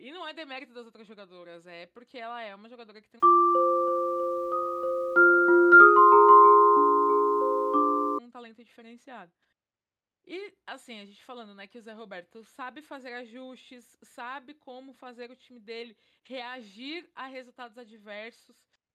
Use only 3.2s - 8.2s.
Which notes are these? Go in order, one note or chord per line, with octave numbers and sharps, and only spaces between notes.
F4 D6
C5
C5
C5
C5 D#6
C5
F4 F6
F4
F6
G#4 D#6
C6
G#4 A#5
C6
G#4
D4
G#4
C5
D4 D6